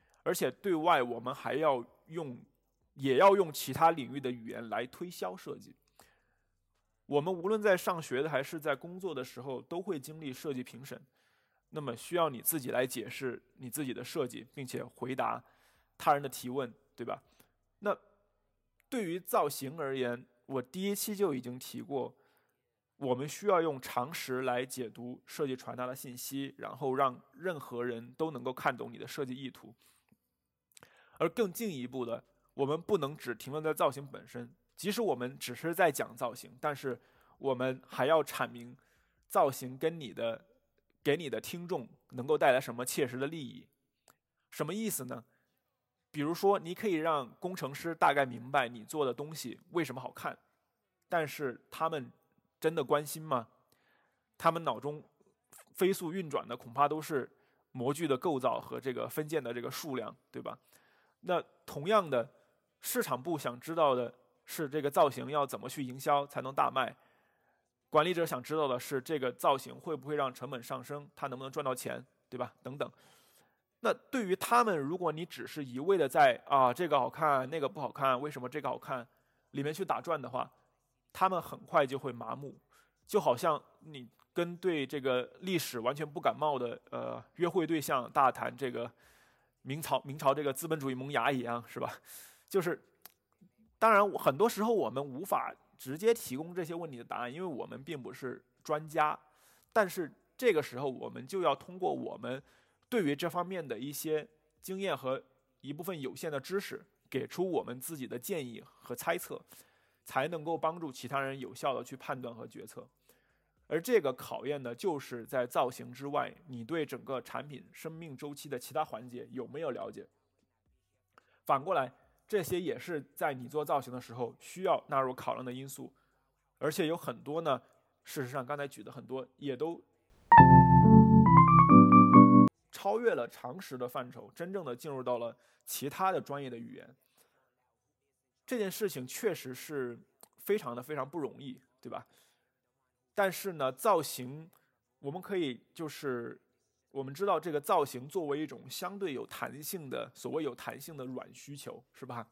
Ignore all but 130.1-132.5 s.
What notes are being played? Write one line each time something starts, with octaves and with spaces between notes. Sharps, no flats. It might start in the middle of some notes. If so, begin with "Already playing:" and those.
A#5
D2 C3 F3 A5
F2 C#3 F#3 A3
C2 C3 E3 B5
C6
D6
C#6
A2 F#3 B3 D4 D6
D6
B2 G3 B3 D4 C#6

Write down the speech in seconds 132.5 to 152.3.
超越了常识的范畴，真正的进入到了其他的专业的语言。这件事情确实是非常的非常不容易，对吧？但是呢，造型我们可以就是我们知道，这个造型作为一种相对有弹性的所谓有弹性的软需求，是吧？